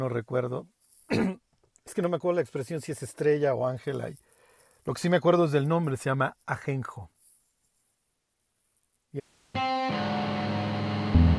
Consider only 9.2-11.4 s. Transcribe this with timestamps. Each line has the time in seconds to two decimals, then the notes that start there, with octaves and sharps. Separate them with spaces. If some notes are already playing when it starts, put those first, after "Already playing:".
9.55 C4
9.90 G#2 D3
11.15 E2